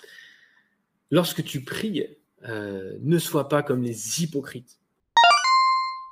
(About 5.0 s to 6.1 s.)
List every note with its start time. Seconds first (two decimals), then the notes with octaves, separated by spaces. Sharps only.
5.17 A#5
5.24 F5
5.31 D6
5.37 F#6
5.44 C6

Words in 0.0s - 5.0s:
Lorsque tu pries, euh, ne sois pas comme les hypocrites.